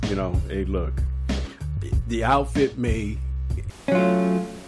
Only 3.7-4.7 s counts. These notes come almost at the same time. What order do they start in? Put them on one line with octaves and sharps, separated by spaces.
C#4 F#3 F4 A3